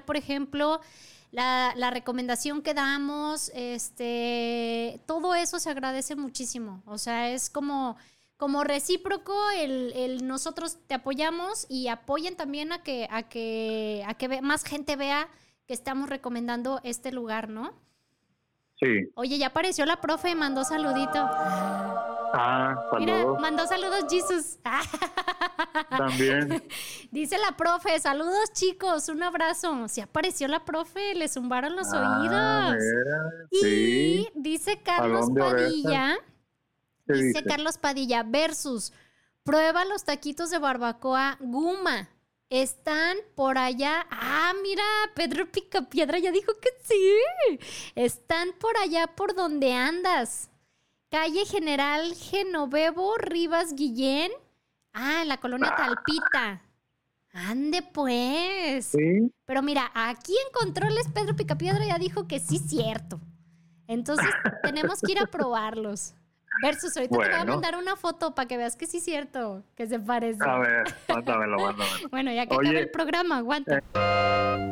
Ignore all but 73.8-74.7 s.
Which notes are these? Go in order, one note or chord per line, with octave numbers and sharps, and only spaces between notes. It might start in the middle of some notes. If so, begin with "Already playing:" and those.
G2 C5 D#5 F5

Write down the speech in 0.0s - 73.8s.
por ejemplo, la, la recomendación que damos, este, todo eso se agradece muchísimo. O sea, es como, como recíproco el, el nosotros te apoyamos y apoyen también a que, a que, a que ve- más gente vea que estamos recomendando este lugar, ¿no? sí Oye, ya apareció la profe, mandó saludito. Ah Mira, saludos mandó saludos, Jesus. también Dice la profe, saludos chicos, un abrazo. Se apareció la profe, le zumbaron los Ah, oídos. mira, Y dice Carlos orejas. Padilla, ¿Qué dice, dice? Carlos Padilla versus prueba los taquitos de barbacoa Guma. Están por allá. Ah, mira, Pedro Picapiedra ya dijo que sí. Están por allá por donde andas. Calle General Genovevo Rivas Guillén. Ah, en la colonia Talpita. Ande pues. sí Pero mira, aquí en controles Pedro Picapiedra ya dijo que sí cierto. Entonces tenemos que ir a probarlos. Versus, ahorita te voy a Bueno. mandar una foto para que veas que sí cierto, que se parece. a ver mándamelo mándamelo Bueno, ya que Oye, acabe el programa, aguanta.